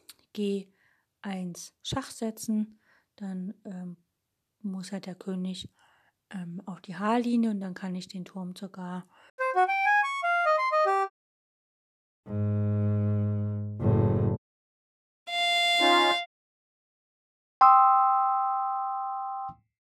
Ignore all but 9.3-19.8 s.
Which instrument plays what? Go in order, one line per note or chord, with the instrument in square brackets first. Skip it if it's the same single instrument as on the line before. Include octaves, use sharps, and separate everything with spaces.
[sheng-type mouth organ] C5
F#4
G5
G#5
C#6
F5
D#5
C6
D#5
G4
[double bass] G#2
F#1 A2
[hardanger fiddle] F5
[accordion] C#4 D#4 F4
[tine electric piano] G5 C6 D#6 E6